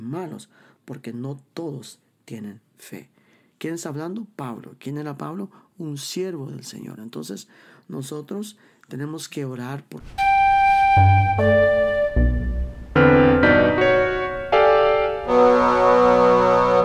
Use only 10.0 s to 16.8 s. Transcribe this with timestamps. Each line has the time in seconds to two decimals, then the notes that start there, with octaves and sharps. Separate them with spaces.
10.18 G5
10.97 G2
11.38 A3 D5
12.16 B1
12.95 E2 D3 C4 B4 F6
13.43 G2 B2 D#4 D5 G6 B6
13.78 F#4 C#5
14.52 G4 A4 D5 F5 G#5
15.26 B2 F#3 B3